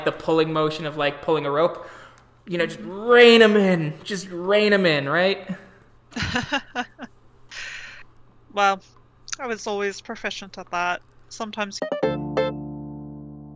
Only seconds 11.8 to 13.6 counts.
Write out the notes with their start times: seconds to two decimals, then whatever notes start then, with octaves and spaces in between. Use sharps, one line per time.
11.82 D#5
11.92 D5
12.03 D2 D3 F3 A3 A4 C5
12.37 A4 C5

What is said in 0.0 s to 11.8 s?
the pulling motion of like pulling a rope, you know, just rein them in. Just rein them in, right? Well, I was always proficient at that. Sometimes